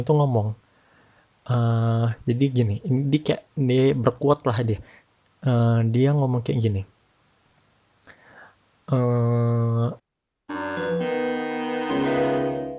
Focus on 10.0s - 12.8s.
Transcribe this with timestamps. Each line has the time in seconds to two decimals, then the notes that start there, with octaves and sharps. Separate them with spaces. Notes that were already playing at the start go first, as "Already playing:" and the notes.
10.49 F#2 D4
10.77 F3 B4
11.00 D#3 B3
11.90 C#2 C6
12.05 B4 E5 F5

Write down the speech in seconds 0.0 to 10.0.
itu ngomong uh, jadi gini ini dia kayak dia berkuat lah dia. Uh, dia ngomong kayak gini. Uh,